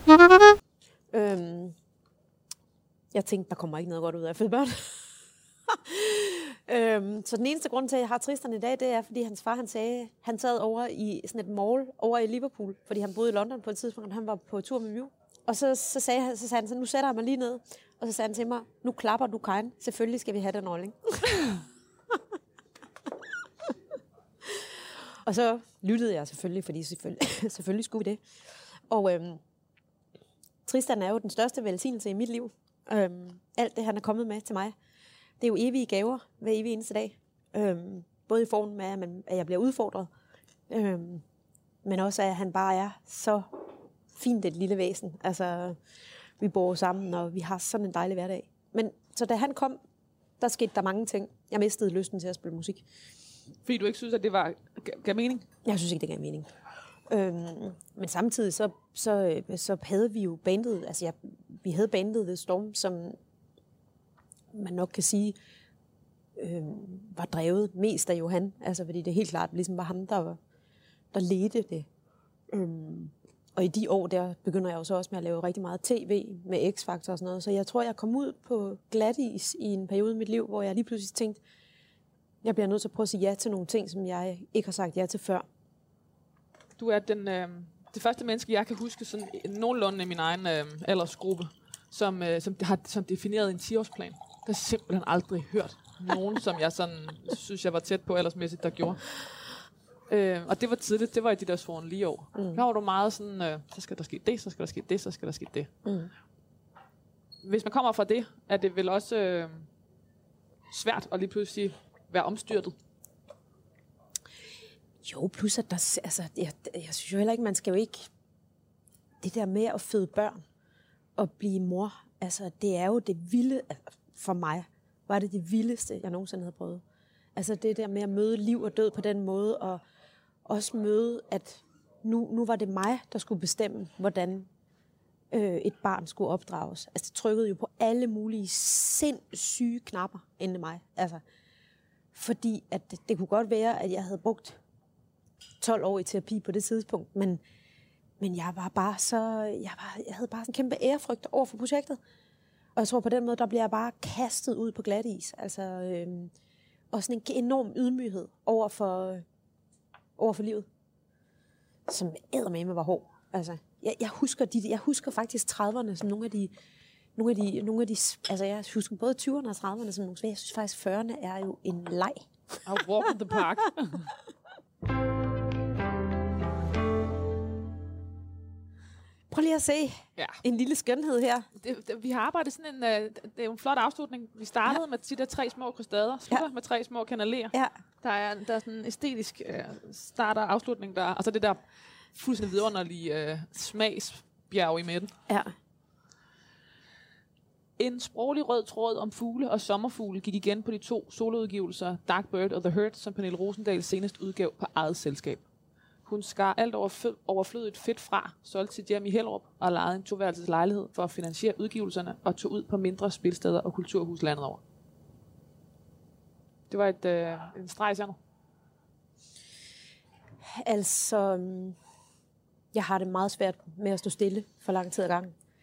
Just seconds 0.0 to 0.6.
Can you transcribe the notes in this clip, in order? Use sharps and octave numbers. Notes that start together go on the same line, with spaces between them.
D#4
F4
F#4
G#4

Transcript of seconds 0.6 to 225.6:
Øhm, jeg tænkte, der kommer ikke noget godt ud af at føde børn. øhm, så den eneste grund til, at jeg har Tristan i dag, det er, fordi hans far, han sagde, han sad over i sådan et mall over i Liverpool, fordi han boede i London på et tidspunkt, og han var på tur med Mew. Og så, så, sagde han, så sagde han, så nu sætter jeg mig lige ned, og så sagde han til mig, nu klapper du Kajen, selvfølgelig skal vi have den rolling. og så lyttede jeg selvfølgelig, fordi selvfølgelig, selvfølgelig skulle vi det. Og øhm, Tristan er jo den største velsignelse i mit liv. Øhm, alt det, han er kommet med til mig, det er jo evige gaver hver evig eneste dag. Øhm, både i form af, at, man, at jeg bliver udfordret, øhm, men også at han bare er så fint et lille væsen. Altså, vi bor sammen, og vi har sådan en dejlig hverdag. Men så da han kom, der skete der mange ting. Jeg mistede lysten til at spille musik. Fordi du ikke synes, at det var, gav mening? Jeg synes ikke, det gav mening. Øhm, men samtidig så, så, så havde vi jo bandet, altså jeg, vi havde bandet The Storm, som man nok kan sige, øh, var drevet mest af Johan. Altså fordi det helt klart ligesom var ham, der, der ledte det. Øhm, og i de år der begynder jeg jo så også med at lave rigtig meget tv med X-Factor og sådan noget. Så jeg tror, jeg kom ud på glatis i en periode i mit liv, hvor jeg lige pludselig tænkte, jeg bliver nødt til at prøve at sige ja til nogle ting, som jeg ikke har sagt ja til før. Du er den, øh, det første menneske, jeg kan huske sådan nogenlunde i min egen øh, aldersgruppe, som, øh, som har som defineret en 10-årsplan. Det har simpelthen aldrig hørt nogen, som jeg sådan, synes, jeg var tæt på aldersmæssigt, der gjorde. Øh, og det var tidligt, det var i de der svoren lige år. Mm. Der var du meget sådan, øh, så skal der ske det, så skal der ske det, så skal der ske det. Mm. Hvis man kommer fra det, er det vel også øh, svært at lige pludselig være omstyrtet. Jo, plus at der, altså, jeg, jeg synes jo heller ikke, man skal jo ikke, det der med at føde børn og blive mor, altså det er jo det vilde, altså, for mig var det det vildeste, jeg nogensinde havde prøvet. Altså det der med at møde liv og død på den måde, og også møde, at nu, nu var det mig, der skulle bestemme, hvordan øh, et barn skulle opdrages. Altså det trykkede jo på alle mulige sindssyge knapper inde i mig. Altså, fordi at det, det kunne godt være, at jeg havde brugt 12 år i terapi på det tidspunkt, men, men jeg var bare så, jeg, var, jeg havde bare sådan en kæmpe ærefrygt over for projektet. Og jeg tror på den måde, der bliver jeg bare kastet ud på glat is. Altså, øhm, og sådan en enorm ydmyghed over for, over for livet. Som med var hård. Altså, jeg, jeg, husker de, jeg husker faktisk 30'erne som nogle af de, nogle af de, nogle af de, altså jeg husker både 20'erne og 30'erne som nogle svære. Jeg synes faktisk, 40'erne er jo en leg. A walk in the park. Prøv lige at se Ja. en lille skønhed her. Det, det, vi har arbejdet sådan en, øh, det er en flot afslutning. Vi startede ja. med de der tre små krystader, slutter ja. Med tre små kanaler. Ja. Der er, der er sådan en æstetisk øh, start og afslutning, der, og så det der fuldstændig vidunderlige øh, smagsbjerg i midten. Ja. En sproglig rød tråd om fugle og sommerfugle gik igen på de to soloudgivelser Dark Bird og The Hurt, som Pernille Rosendal senest udgav på eget selskab. Hun skar alt over overflødigt fedt fra, solgte sit hjem i Hellerup og lejede en toværelses lejlighed for at finansiere udgivelserne og tog ud på mindre spilsteder og kulturhus landet over. Det var et, øh, en streg Sander. Altså, jeg har det meget svært med at stå stille for lang tid ad gangen.